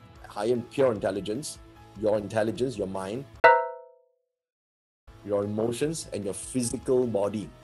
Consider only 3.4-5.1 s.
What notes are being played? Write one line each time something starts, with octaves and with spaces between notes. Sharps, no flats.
B4 C5 E5 A#5 E6